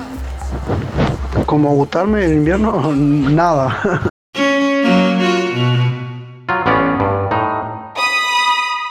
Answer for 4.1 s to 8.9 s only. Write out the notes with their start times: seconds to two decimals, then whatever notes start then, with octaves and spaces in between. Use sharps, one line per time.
4.35 C#4
4.83 F#3 A#3
5.21 F4 F#4
5.51 B2
6.49 F#3 F4
6.66 A1 B3 C#4 D5 F5
7.00 G2
7.31 A2 D#4
7.98 B5 D#6